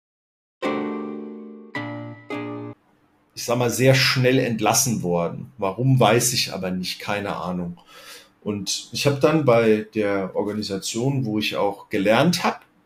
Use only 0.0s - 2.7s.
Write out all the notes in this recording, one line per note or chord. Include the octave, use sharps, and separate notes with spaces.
A3 D4 F#4 G4 A#4 C5
A#2 D4 B5
A#2 D4 G#4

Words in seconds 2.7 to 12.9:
ich sag mal, sehr schnell entlassen worden. Warum weiß ich aber nicht, keine Ahnung. Und ich habe dann bei der Organisation, wo ich auch gelernt habe,